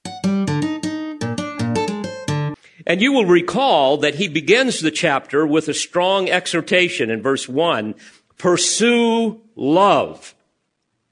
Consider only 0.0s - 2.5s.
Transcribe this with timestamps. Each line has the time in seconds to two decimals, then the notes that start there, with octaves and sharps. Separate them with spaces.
0.05 F#5
0.24 G3
0.47 D3
0.62 D#4
0.83 D#4
1.21 A#2
1.38 D4
1.59 A#2
1.75 A4
1.88 G#3
2.04 C5
2.28 D3